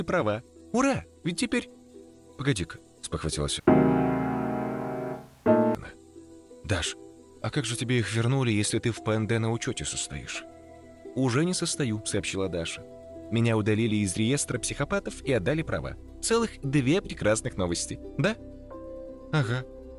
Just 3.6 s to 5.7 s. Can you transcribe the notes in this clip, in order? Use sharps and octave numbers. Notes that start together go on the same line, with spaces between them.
D2 C3 D#3 F#3
A#2 A3 D#4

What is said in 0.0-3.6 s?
права! Ура! Ведь теперь...» «Погоди-ка»,— спохватилась